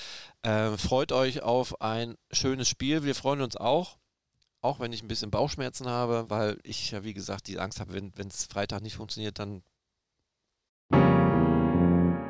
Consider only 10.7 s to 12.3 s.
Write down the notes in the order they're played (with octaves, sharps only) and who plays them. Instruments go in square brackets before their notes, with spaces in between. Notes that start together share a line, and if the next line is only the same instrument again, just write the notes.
[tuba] F2 [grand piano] C#3 G3 A#3 C#4
[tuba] E2
F2